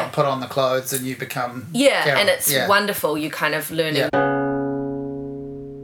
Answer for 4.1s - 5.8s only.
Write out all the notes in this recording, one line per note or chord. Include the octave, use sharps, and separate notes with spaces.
C#3 B3